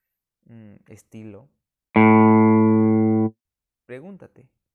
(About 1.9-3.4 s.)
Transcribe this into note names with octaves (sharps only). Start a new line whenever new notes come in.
A2